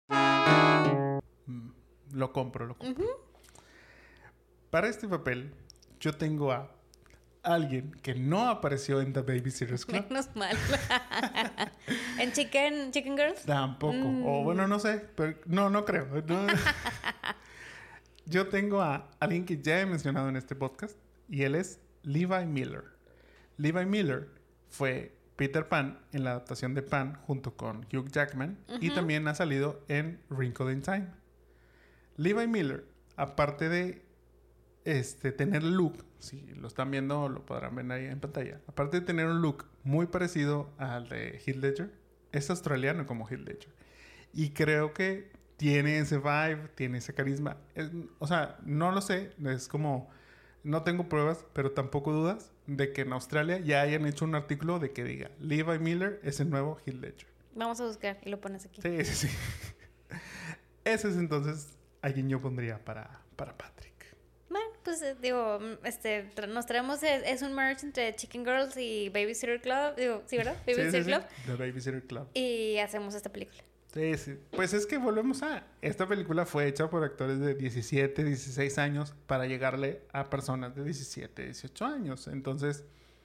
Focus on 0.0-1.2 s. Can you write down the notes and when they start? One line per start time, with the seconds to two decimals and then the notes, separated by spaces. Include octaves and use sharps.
0.11 C#3 E4 G#4
0.46 D#3 D4 F#4
0.85 C#3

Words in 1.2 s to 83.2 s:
mm, lo compro, lo compro. Para este papel, yo tengo a alguien que no apareció en The Babysitter's Club. Menos mal. ¿En Chicken, Chicken Girls? Tampoco. O mm. bueno, no sé. Pero no, no creo. Yo tengo a alguien que ya he mencionado en este podcast y él es Levi Miller. Levi Miller fue Peter Pan en la adaptación de Pan junto con Hugh Jackman y también ha salido en Wrinkle in Time. Levi Miller, aparte de este, tener look, si lo están viendo, lo podrán ver ahí en pantalla. Aparte de tener un look muy parecido al de Heath Ledger, es australiano como Heath Ledger. Y creo que tiene ese vibe, tiene ese carisma. o sea, no lo sé, es como, no tengo pruebas, pero tampoco dudas de que en Australia ya hayan hecho un artículo de que diga, Levi Miller es el nuevo Heath Ledger. Vamos a buscar y lo pones aquí. Sí, sí, sí. Ese es entonces a quien yo pondría para, para Patrick. Pues eh, digo, mm, este, nos traemos, es, un merch entre Chicken Girls y Babysitter Club, digo, ¿sí, verdad? Babysitter Club. The Babysitter Club. Y hacemos esta película. Sí, sí. Pues es que volvemos a... Esta película fue hecha por actores de 17, 16 años para llegarle a personas de 17, 18 años. Entonces,